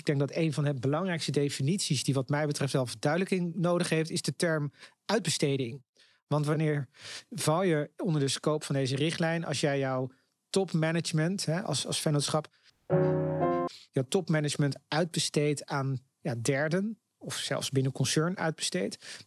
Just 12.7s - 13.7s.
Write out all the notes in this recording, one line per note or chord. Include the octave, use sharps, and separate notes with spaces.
F#2 D#3 F#3 C#4
F3 C4 F4 C5